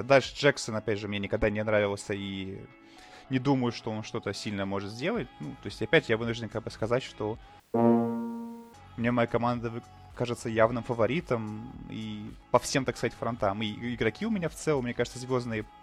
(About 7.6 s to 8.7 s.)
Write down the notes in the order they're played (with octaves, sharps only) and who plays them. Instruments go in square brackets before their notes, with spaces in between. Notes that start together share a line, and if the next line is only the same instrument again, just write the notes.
[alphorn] A#2 [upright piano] A#3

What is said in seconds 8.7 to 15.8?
мне моя команда кажется явным фаворитом и по всем, так сказать, фронтам. И игроки у меня в целом, мне кажется, звездные